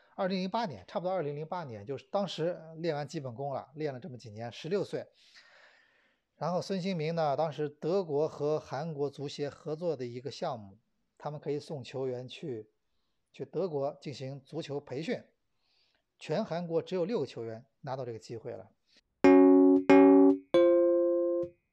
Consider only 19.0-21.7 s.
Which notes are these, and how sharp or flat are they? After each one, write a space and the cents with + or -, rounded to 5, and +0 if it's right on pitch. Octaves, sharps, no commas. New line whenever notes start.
C#4 +0 F#4 +0
C#4 +10 G4 -45
F4 -25 C5 +5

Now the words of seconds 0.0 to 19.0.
二零零八年，差不多二零零八年，就是当时练完基本功了，练了这么几年，十六岁。然后孙兴民呢，当时德国和韩国足协合作的一个项目，他们可以送球员去去德国进行足球培训，全韩国只有六个球员拿到这个机会了。